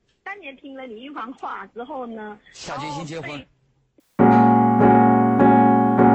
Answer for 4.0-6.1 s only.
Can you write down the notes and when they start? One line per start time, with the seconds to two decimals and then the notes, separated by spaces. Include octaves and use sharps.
4.19 A#2 G#3 C#4 F#4
4.79 A#2 G#3 C#4 F#4
5.39 A#2 G#3 C#4 F#4
5.98 A#2 G#3 C#4 F#4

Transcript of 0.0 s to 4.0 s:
当年听了你一番话之后呢，下决心结婚。